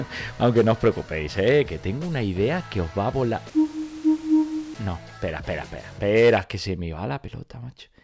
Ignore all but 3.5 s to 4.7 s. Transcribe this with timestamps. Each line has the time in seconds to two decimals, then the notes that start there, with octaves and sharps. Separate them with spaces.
3.55 D#4
4.04 D#4
4.30 D#4